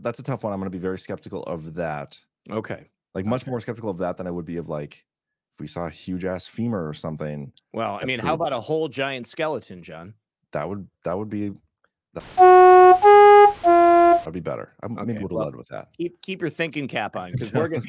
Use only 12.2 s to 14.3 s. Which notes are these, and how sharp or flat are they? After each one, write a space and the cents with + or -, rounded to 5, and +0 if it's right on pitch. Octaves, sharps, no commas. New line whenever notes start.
F#4 -20
G#4 -15
F4 -25